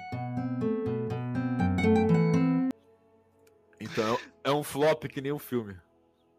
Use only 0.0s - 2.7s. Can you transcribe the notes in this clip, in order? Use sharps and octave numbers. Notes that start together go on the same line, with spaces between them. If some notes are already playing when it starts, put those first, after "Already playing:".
Already playing: F#5
B2
C4
A3
B2
B2
C4
F#2 G5
F#5
A3
G5
E3
F#5
C4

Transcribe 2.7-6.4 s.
Então, é um flop que nem um filme.